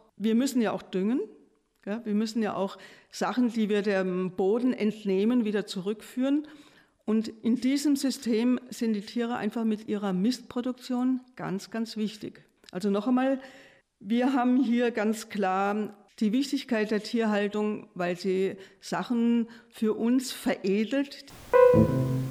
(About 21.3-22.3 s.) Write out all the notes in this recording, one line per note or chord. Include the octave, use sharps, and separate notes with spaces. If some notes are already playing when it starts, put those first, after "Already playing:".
B4 C5
D#2 A2
C3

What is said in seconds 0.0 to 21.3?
wir müssen ja auch düngen. Ja, wir müssen ja auch Sachen, die wir dem Boden entnehmen, wieder zurückführen. Und in diesem System sind die Tiere einfach mit ihrer Mistproduktion ganz, ganz wichtig. Also noch einmal, wir haben hier ganz klar die Wichtigkeit der Tierhaltung, weil sie Sachen für uns veredelt,